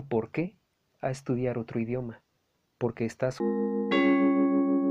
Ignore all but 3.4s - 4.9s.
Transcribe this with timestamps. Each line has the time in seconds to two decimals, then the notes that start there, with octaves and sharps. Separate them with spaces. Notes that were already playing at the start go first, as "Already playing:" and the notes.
Already playing: G#3 C4 F4 A#4
3.91 G3 C#4 F4 G#4 C#5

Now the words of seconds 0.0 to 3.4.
por qué a estudiar otro idioma? ¿Porque estás